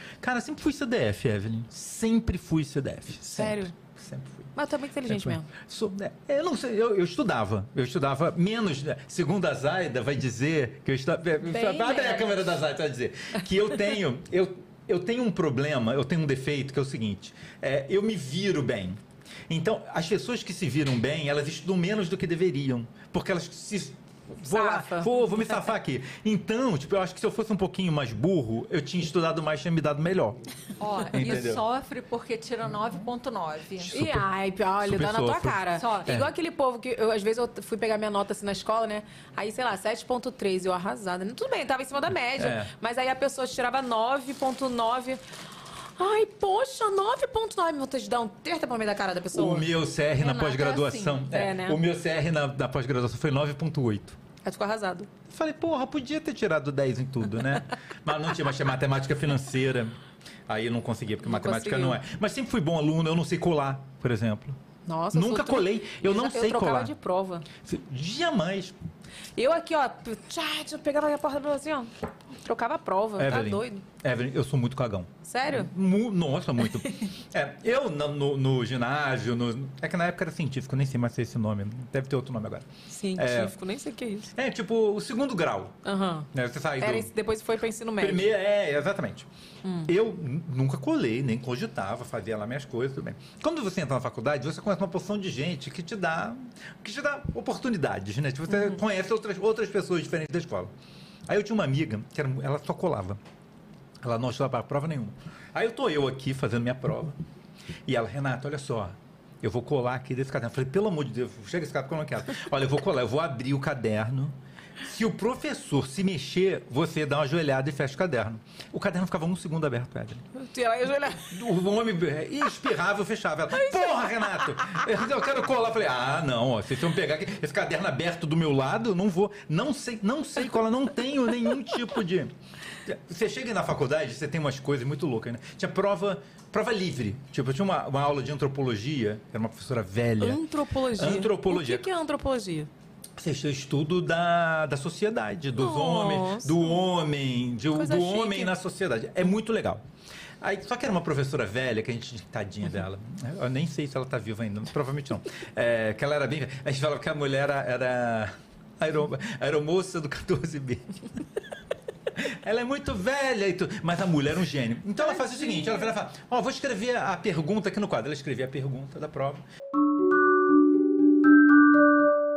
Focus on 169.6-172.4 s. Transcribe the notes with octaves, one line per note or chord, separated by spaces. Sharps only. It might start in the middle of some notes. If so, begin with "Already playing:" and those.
Already playing: C#5
D4 C#6 E6
F#4
D6 F#6
F#4
D4
G4
D4
D4 E6 G6
D4 D6 F#6
D5 D6 F#6
D5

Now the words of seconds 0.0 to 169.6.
Cara, sempre fui CDF, Evelyn. Sempre fui CDF. Sério? Sempre, sempre fui. Mas também inteligente Sempre mesmo. Sou- é, eu não sei, eu, eu estudava. Eu estudava menos. né? Segundo a Zaida, vai dizer que eu estudava. Abre a câmera da Zaida, vai dizer. Que eu tenho. Eu, eu tenho um problema, eu tenho um defeito que é o seguinte: é, eu me viro bem. Então, as pessoas que se viram bem, elas estudam menos do que deveriam. Porque elas se. Vou lá, Safa. vou, vou me safar aqui. Então, tipo, eu acho que se eu fosse um pouquinho mais burro, eu tinha estudado mais, tinha me dado melhor. Ó, e Entendeu? sofre porque tira 9.9. E ai, olha, super dá na tua sofro. cara. Sofre. Igual aquele povo que eu, às vezes eu fui pegar minha nota assim na escola, né? Aí, sei lá, 7.3, eu arrasada. Tudo bem, tava em cima da média. É. Mas aí a pessoa tirava 9.9. Ai, poxa, 9.9. Vou ter de dar um terça pra meio da cara da pessoa. O meu CR na Renata é pós-graduação. assim. É, né? O meu CR na, na pós-graduação foi 9,8. Aí ficou arrasado. Falei, porra, podia ter tirado 10 em tudo, né? Mas não tinha, mas tinha matemática financeira. Aí eu não conseguia, porque Não matemática conseguiu. não é. Mas sempre fui bom aluno, eu não sei colar, por exemplo. Nossa, eu Nunca tru- colei, eu não já- sei Eu colar. de prova. Jamais. Eu aqui, ó, tchá, tchá, pegava a porta assim, ó. Trocava a prova. Tá Evelyn, doido. Evelyn, eu sou muito cagão. Sério? Mu- nossa, muito. é, eu no, no- ginásio, no- é que na época era científico, nem sei mais se é esse nome, deve ter outro nome agora. Científico, nem sei o que é isso. É, tipo, o segundo grau. Aham. Né? Você sai do... Depois foi pra ensino médio. Primeiro, é, exatamente. Eu n- nunca colei, nem cogitava, fazia lá minhas coisas, tudo bem. Quando você entra na faculdade, você conhece uma porção de gente que te dá, que te dá oportunidades, né? Você Uhum. conhece outras, outras pessoas diferentes da escola. Aí eu tinha uma amiga que era, ela só colava. Ela não estudava para prova nenhuma. Aí eu tô eu aqui fazendo minha prova. E ela, Renato, olha só. Eu vou colar aqui desse caderno. Eu falei, pelo amor de Deus, chega esse caderno, eu não quero. Olha, eu vou colar, eu vou abrir o caderno. Se o professor se mexer, você dá uma joelhada e fecha o caderno. O caderno ficava um segundo aberto, Evelyn. Tu ia e ajoelhar. O homem e espirrava, eu fechava. Ela, Porra, Renato! Eu quero colar. Eu falei, ah, não, ó, vocês vão pegar aqui, esse caderno aberto do meu lado, eu não vou. Não sei, não sei colar, não tenho nenhum tipo de. Você chega na faculdade, você tem umas coisas muito loucas, né? Tinha prova, prova livre. Tipo, eu tinha uma, uma aula de antropologia, era uma professora velha. Antropologia. Antropologia. O que, que é antropologia? Você é o estudo da, da sociedade, dos Nossa. homens, do homem, de- do homem na sociedade. É muito legal. Aí, só que era uma professora velha, que a gente, Uhum. tadinha dela. Eu nem sei se ela tá viva ainda, provavelmente não. É, que ela era bem. A gente falava que a mulher era, era aero- aeromoça do 14B. Ela é muito velha, e tu... mas a mulher é um gênio. Então ela faz o seguinte: ela fala, ó, vou escrever a pergunta aqui no quadro. Ela escrevia a pergunta da prova.